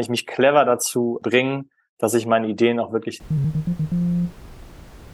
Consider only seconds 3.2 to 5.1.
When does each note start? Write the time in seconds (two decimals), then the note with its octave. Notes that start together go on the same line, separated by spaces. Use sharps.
3.30 D#3
3.37 C#3
3.44 D#3
3.55 D#3
3.67 F3
3.79 D#3
3.92 F3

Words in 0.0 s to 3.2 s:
ich mich clever dazu bringen, dass ich meine Ideen auch wirklich